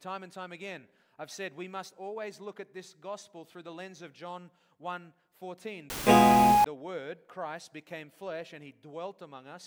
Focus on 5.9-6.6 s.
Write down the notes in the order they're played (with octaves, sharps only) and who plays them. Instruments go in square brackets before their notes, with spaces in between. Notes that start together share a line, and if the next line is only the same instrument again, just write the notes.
[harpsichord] B2 G#3 B3 F4 G#4 [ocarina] G#5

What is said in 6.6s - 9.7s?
The word Christ became flesh and he dwelt among us.